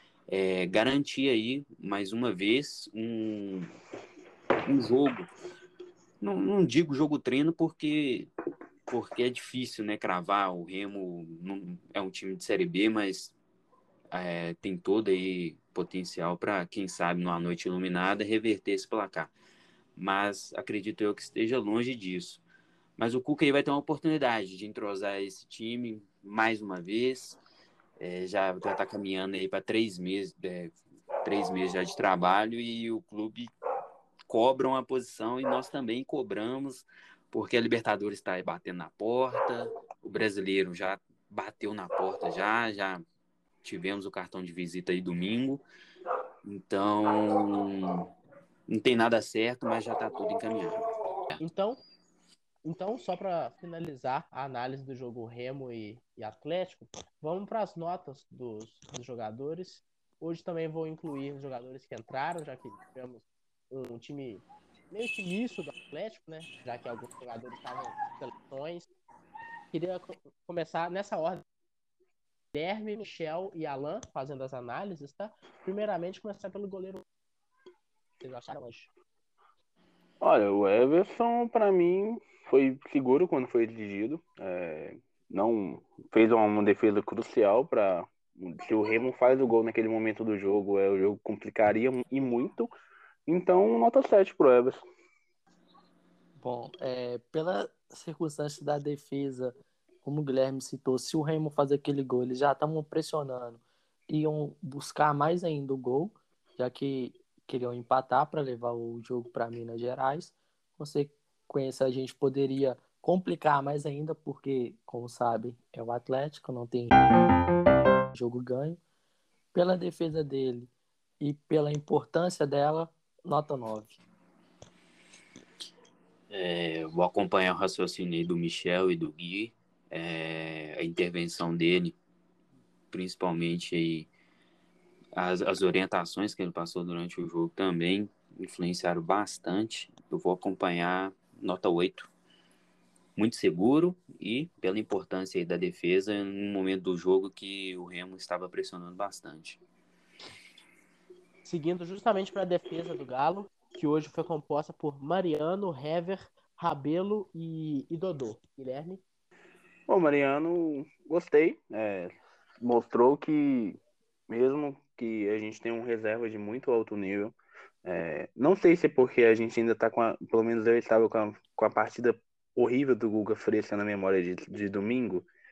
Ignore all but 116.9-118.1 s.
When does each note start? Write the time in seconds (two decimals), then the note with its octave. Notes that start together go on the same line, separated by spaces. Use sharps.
116.91 C2 G5
117.10 A#2 F3
117.29 F2
117.48 F3
117.66 C2 D5
117.85 C3 G3 C5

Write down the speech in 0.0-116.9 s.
é, garantir aí, mais uma vez, um, um jogo. Não, não digo jogo treino porque porque é difícil, né, cravar. O Remo não, é um time de Série B, mas é, tem todo aí potencial para, quem sabe, numa noite iluminada, reverter esse placar. Mas acredito eu que esteja longe disso. Mas o Cuca vai ter uma oportunidade de entrosar esse time mais uma vez. É, já está caminhando aí para três meses, é, três meses já de trabalho e o clube cobra uma posição e nós também cobramos, porque a Libertadores está aí batendo na porta, o brasileiro já bateu na porta já, já tivemos o cartão de visita aí domingo. Então, não tem nada certo, mas já está tudo encaminhado. Então, então, só para finalizar a análise do jogo Remo e, e Atlético, vamos para as notas dos, dos, jogadores. Hoje também vou incluir os jogadores que entraram, já que tivemos um time meio que do Atlético, né? Já que alguns jogadores estavam em seleções. Queria começar nessa ordem. Guilherme, Michel e Alan fazendo as análises, tá? Primeiramente, começar pelo goleiro. Vocês acharam hoje? Olha, o Everson, para mim, foi seguro quando foi exigido. É, não fez uma, defesa crucial para se o Remo faz o gol naquele momento do jogo, é, o jogo complicaria e muito. Então, nota 7 pro Everson. Bom, é, pela circunstância da defesa, como o Guilherme citou, se o Remo fazer aquele gol, eles já estavam pressionando, iam buscar mais ainda o gol, já que queriam empatar para levar o jogo para Minas Gerais. Conhecer a gente poderia complicar mais ainda, porque, como sabem, é o Atlético, não tem